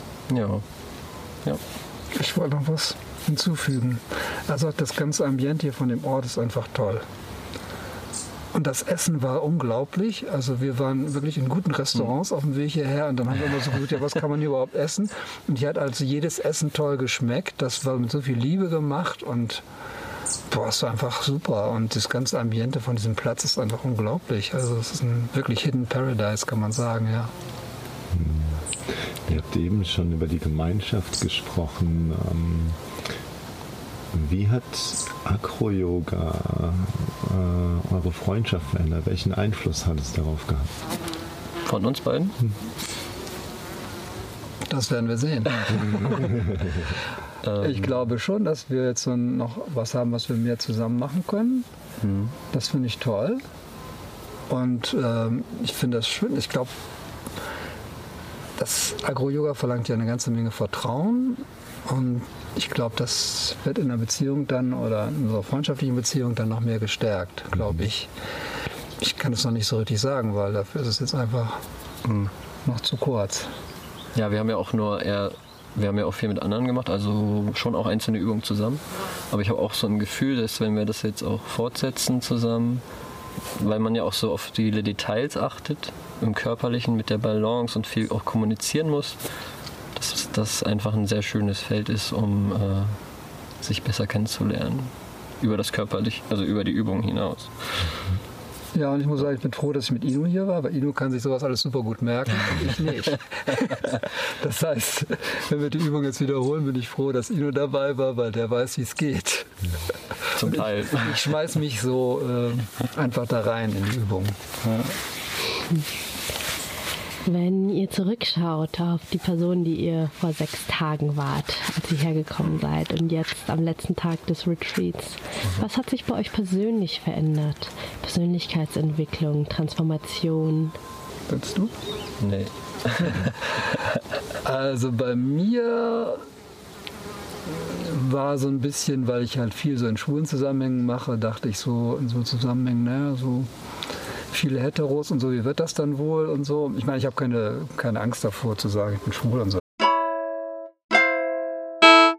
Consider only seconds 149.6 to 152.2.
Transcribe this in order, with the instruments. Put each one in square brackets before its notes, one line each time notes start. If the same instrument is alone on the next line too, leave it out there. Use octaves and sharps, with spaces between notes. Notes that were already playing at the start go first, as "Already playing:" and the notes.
[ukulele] E4 C#5 B5
E4 C5 F5
[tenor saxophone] E4 [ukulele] A4